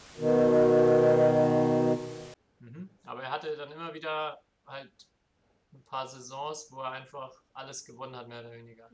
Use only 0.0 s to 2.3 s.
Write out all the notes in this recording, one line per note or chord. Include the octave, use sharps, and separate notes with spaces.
B2 D#3